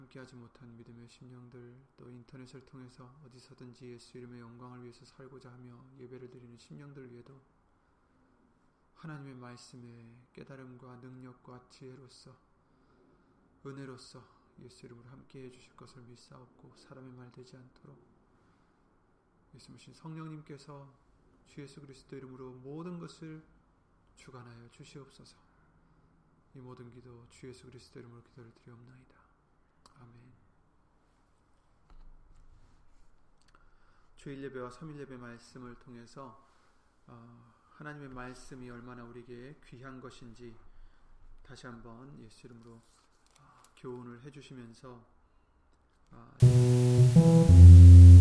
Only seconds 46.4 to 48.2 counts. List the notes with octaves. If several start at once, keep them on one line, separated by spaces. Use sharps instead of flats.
B2
E3
F2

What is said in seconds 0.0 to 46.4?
함께하지 못한 믿음의 심령들 또 인터넷을 통해서 어디서든지 예수 이름의 영광을 위해서 살고자 하며 예배를 드리는 심령들 위에도 하나님의 말씀의 깨달음과 능력과 지혜로서 은혜로서 예수 이름으로 함께 해 주실 것을 믿사옵고 사람의 말 되지 않도록 예수님 성령님께서 주 예수 그리스도 이름으로 모든 것을 주관하여 주시옵소서 이 모든 기도 주 예수 그리스도 이름으로 기도를 드리옵나이다. 아멘 주일 예배와 3일 예배 말씀을 통해서 어, 하나님의 말씀이 얼마나 우리에게 귀한 것인지 다시 한번 예수 이름으로 아, 교훈을 해주시면서 아,